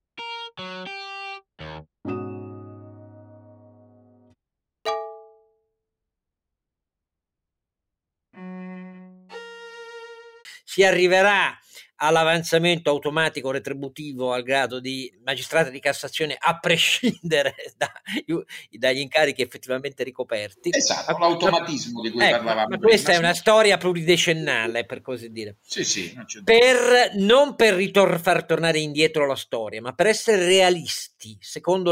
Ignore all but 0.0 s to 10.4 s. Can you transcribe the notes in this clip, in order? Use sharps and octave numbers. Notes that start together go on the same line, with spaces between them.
A#4
F#3
G4
D#2
G#2 B2 C#4 F#4 D#6 E7
A4 E5 G#5 D6
F#3
A#4